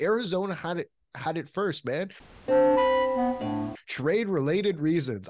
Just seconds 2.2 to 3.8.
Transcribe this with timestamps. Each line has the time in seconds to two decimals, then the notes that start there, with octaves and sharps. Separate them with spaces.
2.48 C4 D4
2.77 B5
3.15 B3
3.41 A2 D4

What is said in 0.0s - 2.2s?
Arizona had it had it first, man.